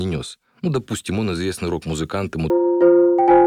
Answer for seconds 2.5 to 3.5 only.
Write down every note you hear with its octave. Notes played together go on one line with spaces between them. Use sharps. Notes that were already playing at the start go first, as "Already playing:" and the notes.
Already playing: F4 C5 A#5
F4 C5
G5
F4 C5 G#5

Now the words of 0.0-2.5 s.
нес, ну, допустим, он известный рок-музыкант, ему